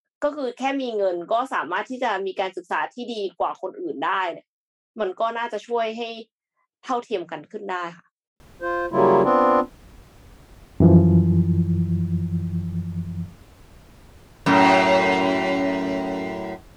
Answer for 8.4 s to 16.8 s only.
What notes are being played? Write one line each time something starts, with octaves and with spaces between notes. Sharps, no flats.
F4 C5
C#3 F#3 G3 A#3 E4 F4
B3 C4 D4 F4
F#2 E3 F3
F#2 A2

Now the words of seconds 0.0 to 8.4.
ก็คือแค่มีเงินก็สามารถที่จะมีการศึกษาที่ดีกว่าคนอื่นได้เนี่ยมันก็น่าจะช่วยให้เท่าเทียมกันขึ้นได้ค่ะ